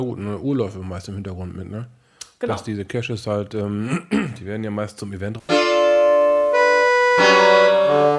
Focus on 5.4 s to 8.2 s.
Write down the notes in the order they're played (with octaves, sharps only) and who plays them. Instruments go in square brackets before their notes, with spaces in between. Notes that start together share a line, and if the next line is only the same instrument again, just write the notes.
[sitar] D4 F4 A4
[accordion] B4
[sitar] F#3 G3 C#4
[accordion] D3